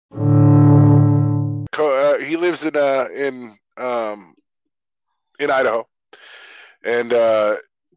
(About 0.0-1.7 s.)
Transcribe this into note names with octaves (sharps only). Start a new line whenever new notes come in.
A2 D3